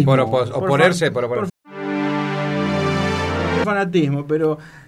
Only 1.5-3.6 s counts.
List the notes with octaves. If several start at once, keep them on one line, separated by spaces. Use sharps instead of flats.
D3 G3 D4
F2 D3 G3 D5
A4
F2 E3 A3 C4 A#4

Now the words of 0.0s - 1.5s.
Sí, por opos- oponerse, por oponerse.